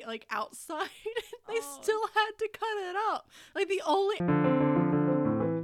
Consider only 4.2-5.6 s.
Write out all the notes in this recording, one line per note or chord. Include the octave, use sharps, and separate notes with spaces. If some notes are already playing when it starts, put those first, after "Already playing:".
Already playing: F3
D3
C4
D3
F3
D3
C4
A2
E3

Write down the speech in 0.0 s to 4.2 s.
like outside. they Oh. still had to cut it up. Like the only